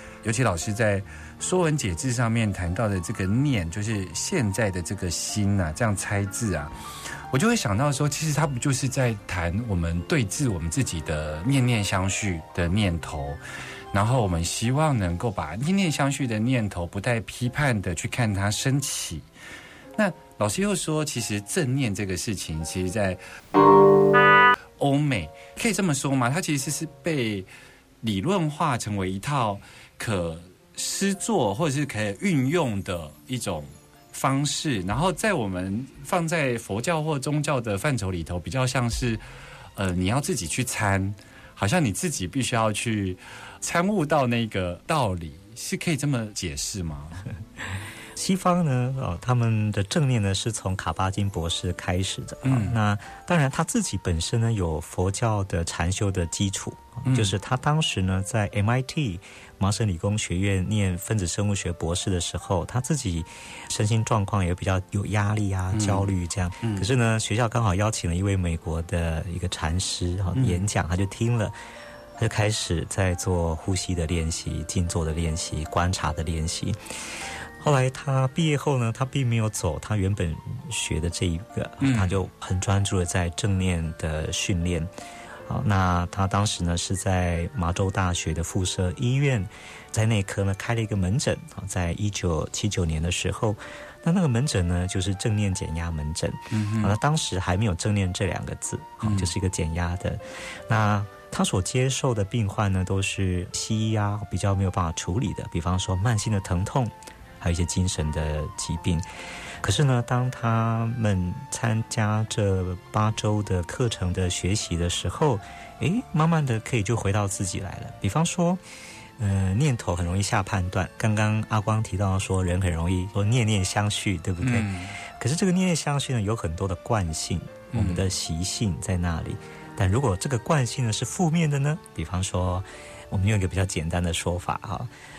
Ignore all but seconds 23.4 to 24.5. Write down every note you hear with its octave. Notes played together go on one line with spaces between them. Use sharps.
G2 D3 F4 F#4 A#4
B3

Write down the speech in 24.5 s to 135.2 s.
欧美可以这么说吗？它其实是被理论化成为一套可施作或者是可以运用的一种方式，然后在我们放在佛教或宗教的范畴里头，比较像是呃，你要自己去参。好像你自己必须要去参悟到那个道理，是可以这么解释吗？西方呢，哦，他们的正念呢是从卡巴金博士开始的啊、嗯那当然他自己本身呢有佛教的禅修的基础，嗯就是他当时呢在 MIT 麻省理工学院念分子生物学博士的时候，他自己身心状况也比较有压力啊、嗯焦虑这样。嗯可是呢，学校刚好邀请了一位美国的一个禅师哈、嗯演讲，他就听了。他就开始在做呼吸的练习、静坐的练习、观察的练习。后来他毕业后呢，他并没有走他原本学的这一个，嗯。他就很专注的在正念的训练。好，那他当时呢是在麻州大学的附设医院，在内科呢开了一个门诊啊，在一九七九年的时候，那那个门诊呢就是正念减压门诊，嗯那当时还没有正念这两个字，好，就是一个减压的。那他所接受的病患呢都是西医啊比较没有办法处理的，比方说慢性的疼痛，还有一些精神的疾病。可是呢，当他们参加这八周的课程的学习的时候，诶，慢慢的可以就回到自己来了。比方说，呃，念头很容易下判断。刚刚阿光提到说，人很容易说念念相续，对不对？可是这个念念相续呢，有很多的惯性，我们的习性在那里。但如果这个惯性呢是负面的呢？比方说，我们用一个比较简单的说法哈